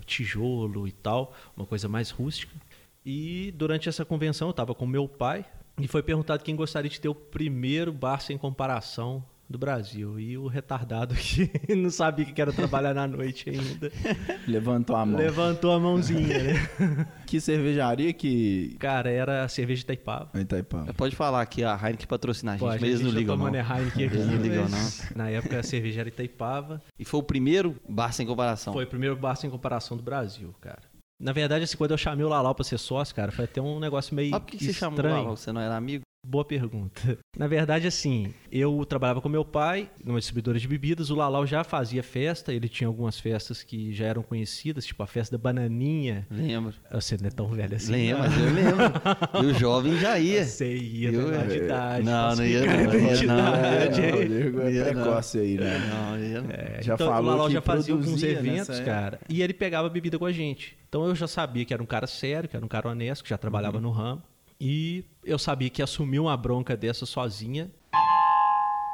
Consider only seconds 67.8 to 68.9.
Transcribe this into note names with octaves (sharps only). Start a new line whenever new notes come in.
G#5 A5 C6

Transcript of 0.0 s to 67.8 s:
tijolo e tal, uma coisa mais rústica. E durante essa convenção eu estava com meu pai e foi perguntado quem gostaria de ter o primeiro bar sem comparação do Brasil. E o retardado que não sabia que era trabalhar na noite ainda, Levantou a mão. levantou a mãozinha, né? Que cervejaria que. Cara, era a cerveja de Itaipava. Itaipava. Pode falar que a Heineken patrocina a gente, Pô, mas eles não tá ligam não. é Heineken aqui, Eles não ligam mas Na época a cerveja era Itaipava. E foi o primeiro bar sem comparação. Foi o primeiro bar sem comparação do Brasil, cara. Na verdade, assim, quando eu chamei o Lalau pra ser sócio, cara, foi até um negócio meio Mas por que que você chamou estranho. lá? Você não era amigo? Boa pergunta. Na verdade, assim, eu trabalhava com meu pai numa distribuidora de bebidas. O Lalau já fazia festa, ele tinha algumas festas que já eram conhecidas, tipo a festa da Bananinha. Lembro. Você não é tão velho assim. Lembro, mas eu lembro. E o jovem já ia. Você ia Eu- na de idade. Não, não ia não, não ia de não. idade. É, não, é Ia precoce aí, né? Não, ia não. É, Já então, falou o Lalau já fazia alguns eventos, cara, e ele pegava bebida com a gente. Então eu já sabia que era um cara sério, que era um cara honesto, que já Uhum. trabalhava no ramo. E eu sabia que assumir uma bronca dessa sozinha